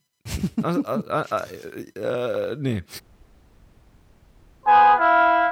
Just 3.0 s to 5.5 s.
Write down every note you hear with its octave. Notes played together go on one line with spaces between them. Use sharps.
B3 G#4 C5 G#5
E4 F5